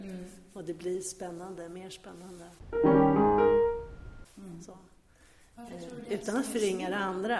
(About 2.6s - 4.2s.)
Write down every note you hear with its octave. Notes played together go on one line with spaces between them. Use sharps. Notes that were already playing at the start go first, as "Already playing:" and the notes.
A#4
D#3 G3 C#4
G4
G#2 G#4
A#4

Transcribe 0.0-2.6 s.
Mm. Och det blir spännande, mer spännande.